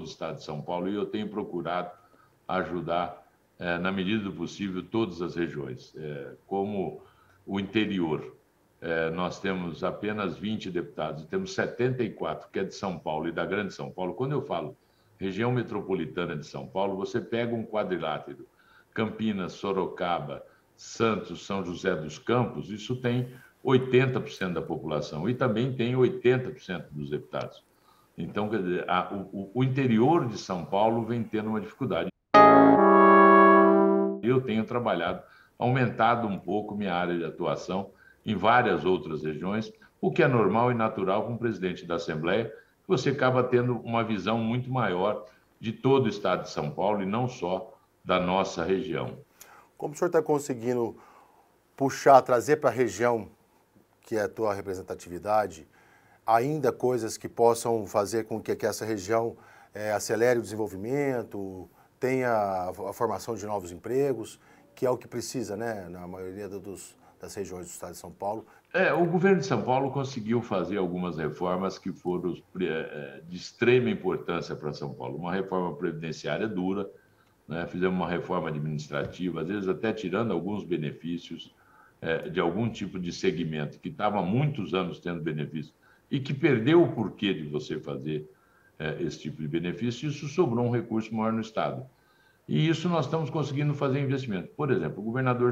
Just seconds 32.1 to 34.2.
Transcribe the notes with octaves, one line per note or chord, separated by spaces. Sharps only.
A1 C#4 G#4 D#5
G3 E4 C#5